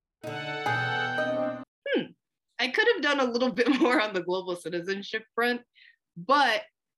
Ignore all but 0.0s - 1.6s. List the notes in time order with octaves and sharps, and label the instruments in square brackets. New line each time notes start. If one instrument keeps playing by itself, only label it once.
[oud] D3 D#4 [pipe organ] A4 F#5
[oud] E2 B2 [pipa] G#4 [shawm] G5
[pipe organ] C4 D4 [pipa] D#5